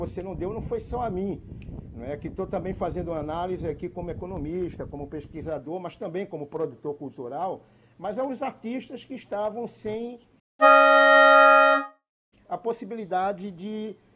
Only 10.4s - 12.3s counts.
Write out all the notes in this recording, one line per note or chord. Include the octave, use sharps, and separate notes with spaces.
C#4 D#5